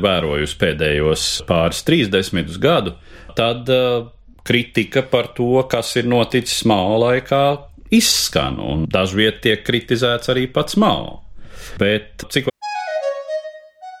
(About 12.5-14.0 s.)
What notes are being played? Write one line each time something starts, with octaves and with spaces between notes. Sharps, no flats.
G#5
F#5
D#5
C#5
D#5
F#5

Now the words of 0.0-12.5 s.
ir vērojusi pēdējos pāris trīsdesmitus gadu, tad uh, kritika par to, kas ir noticis Mao laikā, izskan, un dažviet tiek kritizēts arī pats Mao bet cik